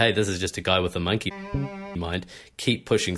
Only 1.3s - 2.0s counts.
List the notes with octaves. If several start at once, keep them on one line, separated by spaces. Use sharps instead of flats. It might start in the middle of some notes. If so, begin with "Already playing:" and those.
Already playing: G3
C#3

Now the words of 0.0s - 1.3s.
hey, this is just a guy with a monkey